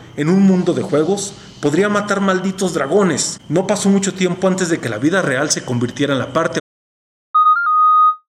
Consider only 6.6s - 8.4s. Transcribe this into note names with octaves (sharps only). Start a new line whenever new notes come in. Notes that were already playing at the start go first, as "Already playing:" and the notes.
D#6
D#6
F6
D#6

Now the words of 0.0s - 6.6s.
en un mundo de juegos, Podría matar malditos dragones. No pasó mucho tiempo antes de que la vida real se convirtiera en la parte